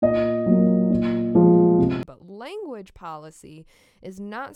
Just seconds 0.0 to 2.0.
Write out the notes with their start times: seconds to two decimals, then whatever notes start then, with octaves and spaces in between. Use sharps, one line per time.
0.02 A#2 D#5
0.46 F#3 A#3
0.90 A#2
1.34 F3 G#3
1.78 C3